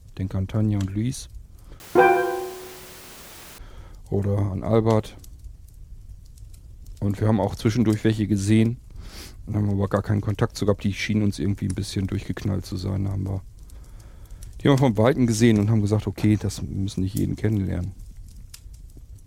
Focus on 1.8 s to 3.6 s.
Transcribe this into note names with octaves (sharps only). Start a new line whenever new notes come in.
F4 F#4 B4 G5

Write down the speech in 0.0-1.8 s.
Denk an Tanja und Luis